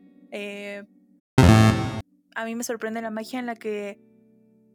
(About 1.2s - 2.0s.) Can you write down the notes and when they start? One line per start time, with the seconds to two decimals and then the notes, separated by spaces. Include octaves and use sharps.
1.38 C3
1.43 F2
1.48 A2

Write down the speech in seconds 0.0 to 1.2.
Eh,